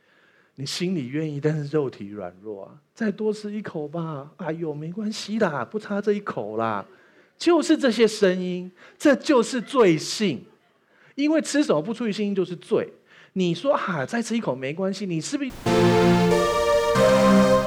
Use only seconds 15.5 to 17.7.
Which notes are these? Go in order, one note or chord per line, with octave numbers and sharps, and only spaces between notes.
A#2 F3 F4 A4
A#4 D5
C3 G3 C5 D#5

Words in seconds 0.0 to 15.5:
你心里愿意，但是肉体软弱啊。再多吃一口吧，哎呦，没关系啦，不差这一口啦。就是这些声音，这就是罪性。因为吃什么不出于信心就是罪。你说哈、啊，再吃一口没关系，你是不是？